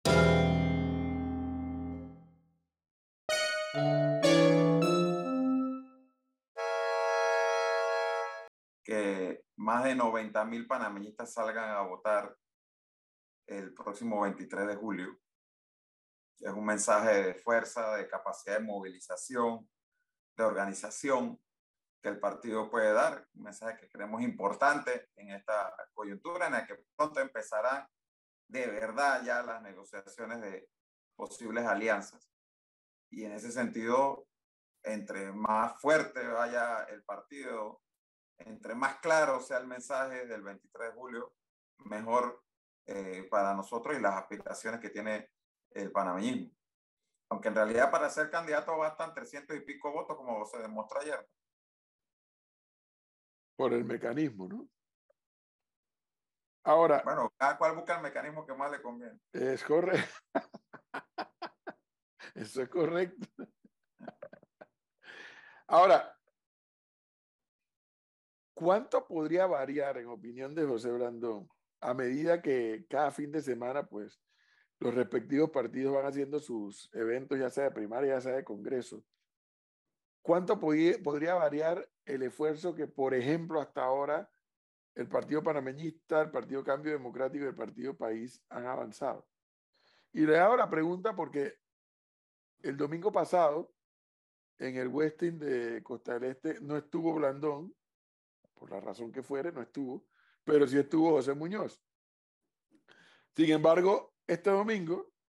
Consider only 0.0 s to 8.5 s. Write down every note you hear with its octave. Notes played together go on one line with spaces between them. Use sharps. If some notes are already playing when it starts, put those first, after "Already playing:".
E1 E3 G3 C4 F#4 G#4 F5
D#5 F#6 C#7
D3 E5 F#5
E3 D4 E4 A4 C#5 D5 C#6
F3 D#5 E6
C4
A#4 C#5 E5 G#5